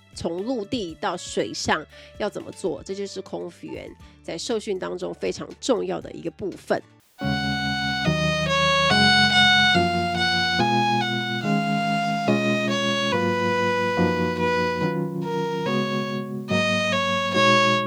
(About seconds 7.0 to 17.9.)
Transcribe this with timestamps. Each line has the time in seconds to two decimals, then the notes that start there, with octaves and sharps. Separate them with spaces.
7.21 D#2 C#3 G#3 C#4 F#5
8.06 D#2 D#3 F#3 D#5
8.48 C#5
8.90 F#2 C#3 G#3 F#5
9.33 F#5
9.75 F#2 F3 A#3 F4 F5
10.17 F#5
10.59 B2 G#3 B3 F4 G#5
11.01 F#5
11.43 D#3 G#3 C#4 F5
12.28 B2 G#3 C#4 F4 D#5
12.70 C#5
13.12 G#2 F#3 A#3 F4 B4
13.97 F#2 F3 A#3 D#4 F#4
14.39 B4
14.81 D#3 F#3 C#4 F4
15.24 A#4
15.65 C#3 G#3 B3 F#4 C#5
16.50 G#2 F#3 A#3 D#5
16.92 C#5
17.34 B2 G#3 D#4 F#4 C#5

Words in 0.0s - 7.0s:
从陆地到水上要怎么做，这就是空服员在受训当中非常重要的一个部分。